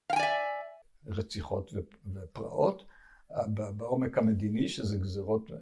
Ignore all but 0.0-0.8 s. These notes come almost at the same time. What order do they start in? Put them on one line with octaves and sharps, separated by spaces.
F5 G5 G#5 D5 E5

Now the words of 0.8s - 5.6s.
רציחות ופרעות, בעומק המדיני, שזה גזרות